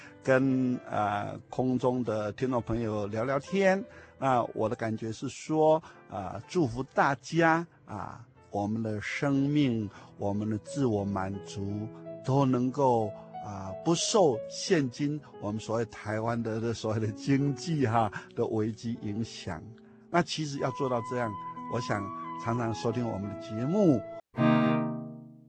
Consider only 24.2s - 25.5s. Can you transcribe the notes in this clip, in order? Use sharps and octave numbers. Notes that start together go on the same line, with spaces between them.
C3 D#3 A#3 D#4 G4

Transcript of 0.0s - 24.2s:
跟呃空中的听众朋友聊聊天。那、我的感觉是说，啊、祝福大家啊、我们的生命、我们的自我满足都能够啊、不受现今我们所谓台湾的的所谓的经济哈的危机影响。那其实要做到这样，我想常常收听我们的节目。